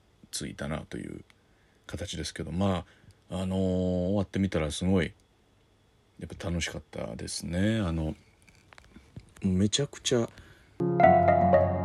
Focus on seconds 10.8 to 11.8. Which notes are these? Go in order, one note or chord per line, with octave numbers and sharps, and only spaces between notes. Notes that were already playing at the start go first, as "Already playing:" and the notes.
Already playing: C#3 F3
F5
F#2 E5 F#5
D#5 F5
F#2
C#5 D#5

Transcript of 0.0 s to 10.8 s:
ついたなという形ですけどまああのー、終わってみたらすごいやっぱ楽しかったですね。あのめちゃくちゃ